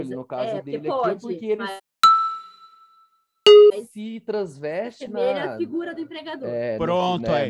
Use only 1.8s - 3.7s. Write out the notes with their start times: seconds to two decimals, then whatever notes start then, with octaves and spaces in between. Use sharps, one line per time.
2.03 E6
3.46 G#4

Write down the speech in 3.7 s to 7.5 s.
se transveste é na. a figura do empregador. é, no- Pronto, né, aí.